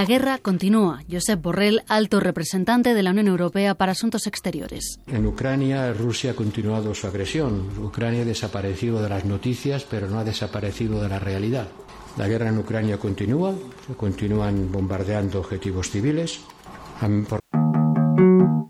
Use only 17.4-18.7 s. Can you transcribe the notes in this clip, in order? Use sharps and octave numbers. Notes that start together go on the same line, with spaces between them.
D#2
D#2
D#2
F#3
D#2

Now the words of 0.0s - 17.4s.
guerra continúa. Josep Borrell, alto representante de la Unión Europea para Asuntos Exteriores. En Ucrania, Rusia ha continuado su agresión. Ucrania ha desaparecido de las noticias, pero no ha desaparecido de la realidad. La guerra en Ucrania continúa, se continúan bombardeando objetivos civiles. Por